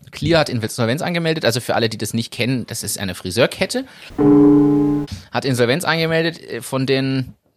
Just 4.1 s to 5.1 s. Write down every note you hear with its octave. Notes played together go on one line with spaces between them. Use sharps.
D3 G#3